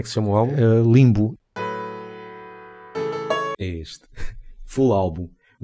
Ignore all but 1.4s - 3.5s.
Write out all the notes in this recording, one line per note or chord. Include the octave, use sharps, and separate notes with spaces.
A2 F#3 A3 B4
C#3 E3 A3 A4
A4
C#5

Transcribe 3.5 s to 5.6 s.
É este. Full álbum. O